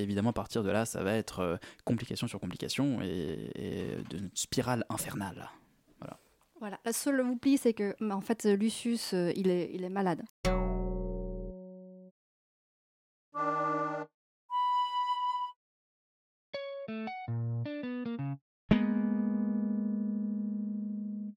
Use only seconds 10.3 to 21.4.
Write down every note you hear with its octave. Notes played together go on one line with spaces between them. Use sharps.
E1 F#3
D#3 D4 D6
B5
C#5
A3
F#5
A#2
D4
B3
A#3
C#3
G#3 A#3 B3